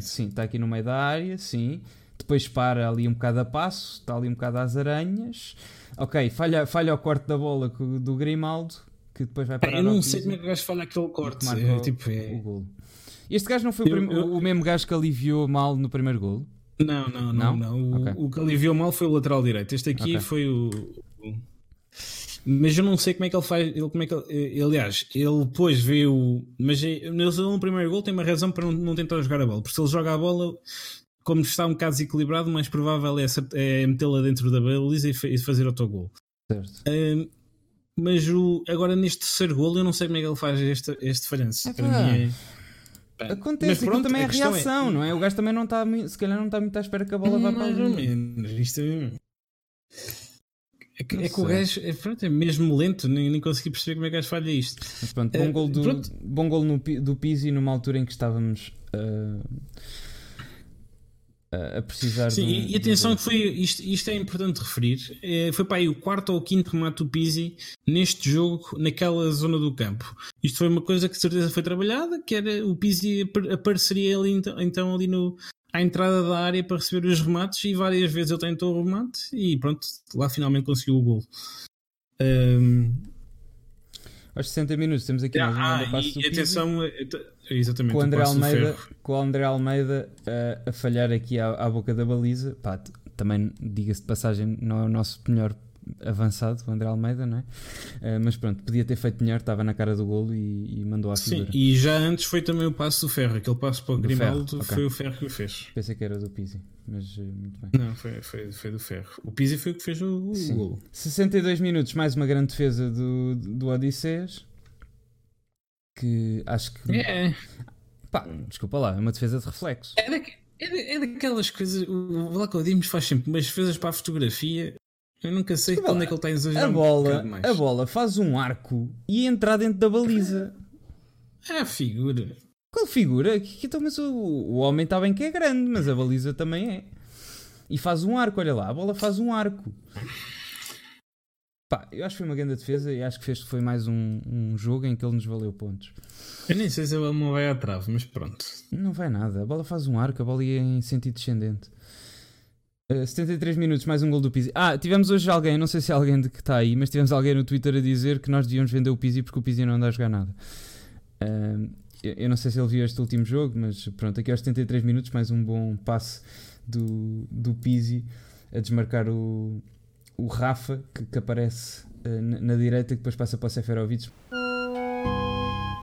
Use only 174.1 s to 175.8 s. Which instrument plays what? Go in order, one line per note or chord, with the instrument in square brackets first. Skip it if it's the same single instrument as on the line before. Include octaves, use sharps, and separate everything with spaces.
[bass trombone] B3 [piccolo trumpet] F6
[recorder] F#5 [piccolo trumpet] G#5
[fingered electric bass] G1 C2 G2 [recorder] C6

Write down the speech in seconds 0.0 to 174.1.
Smith. Sim, está aqui no meio da área, sim. Depois para ali um bocado a passo, está ali um bocado às aranhas. Ok, falha, falha o corte da bola do Grimaldo, que depois vai parar. Eu não sei como é que o gajo falha aquele corte. É, tipo, é... o golo. Este gajo não foi eu, o, eu, o, mesmo gajo que aliviou mal no primeiro golo? Não, não, não. não? não. Okay. O, o, que aliviou mal foi o lateral direito. Este aqui okay. foi o, o, Mas eu não sei como é que ele faz. Ele, como é que ele, aliás, ele depois veio. Mas ele no primeiro gol tem uma razão para não, não tentar jogar a bola. Porque se ele joga a bola, como está um bocado desequilibrado, o mais provável é, é metê-la dentro da baliza e, fazer autogol. Certo. Uh, mas o, agora neste terceiro gol eu não sei como é que ele faz este, este falhanço. É, Para mim é. Acontece, mas pronto, também é a reação, é... não é? O gajo também não está, se calhar não está muito à espera que a bola vá para ali. Isto é... É que, é que o gajo é, pronto, é mesmo lento, nem, nem consegui perceber como é que o gajo falha isto. Mas pronto, bom uh, gol, do, bom gol no, do Pizzi numa altura em que estávamos. Uh, a precisar Sim, de um, e atenção que foi isto, isto é importante referir. É, foi para aí o quarto ou o quinto remate do Pizzi neste jogo, naquela zona do campo. Isto foi uma coisa que de certeza foi trabalhada, que era o Pizzi apareceria ali então, então ali no, à entrada da área para receber os remates e várias vezes ele tentou o remate e pronto, lá finalmente conseguiu o gol. Um, aos 60 minutos temos aqui ah, mais uma ah, e, e atenção, eh, exatamente, com o André Almeida, com André Almeida uh, a falhar aqui à, à boca da baliza. Pá, também, diga-se de passagem, não é o nosso melhor avançado, o André Almeida, não é? Uh, mas pronto, podia ter feito melhor, estava na cara do golo e, e mandou à figura. Sim, e já antes foi também o passo do Ferro, aquele passo para o Grimaldo okay. foi o Ferro que o fez. Pensei que era do Pizzi, mas uh, muito bem. Não, foi, foi, foi do Ferro. O Pizzi foi o que fez o, o golo. 62 minutos, mais uma grande defesa do, do Odisseias, que acho que... É. Pá, desculpa lá, é uma defesa de reflexo. É, é, da, é daquelas coisas, o Vlaco Dimos faz sempre umas defesas para a fotografia eu nunca sei Desculpa, onde é que ele está a exagerar. A bola, um a bola faz um arco e entra dentro da baliza. É a figura. Qual figura? Então, mas o, o homem está bem que é grande, mas a baliza também é. E faz um arco, olha lá, a bola faz um arco. Pá, eu acho que foi uma grande defesa e acho que fez foi mais um, um jogo em que ele nos valeu pontos. Eu nem sei se bola não vai à trave, mas pronto. Não vai nada, a bola faz um arco, a bola ia em sentido descendente. 73 eh, minutos, mais um gol do Pizzi. Ah, tivemos hoje alguém, não sei se é alguém de que está aí, mas tivemos alguém no Twitter a dizer que nós devíamos vender o Pizzi porque o Pizzi não anda a jogar nada. Uh, eu não sei se ele viu este último jogo, mas pronto, aqui aos 73 minutos, mais um bom passe do, do Pizzi a desmarcar o, o Rafa, que, que aparece uh, na, na, direita, que depois passa para o Seferovic,